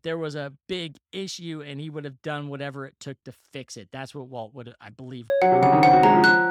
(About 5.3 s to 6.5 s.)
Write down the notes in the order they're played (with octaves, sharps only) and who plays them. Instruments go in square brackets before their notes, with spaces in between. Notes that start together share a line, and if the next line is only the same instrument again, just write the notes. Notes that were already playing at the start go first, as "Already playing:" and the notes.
Already playing: [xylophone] C#5
[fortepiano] F#3 [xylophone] F#5
[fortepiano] C3
[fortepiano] C#3 [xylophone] F#5
[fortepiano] D#3
[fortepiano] C4 [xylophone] F#5
[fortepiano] F#4
[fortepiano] G#3 [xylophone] A#5
[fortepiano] F3
[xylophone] F#6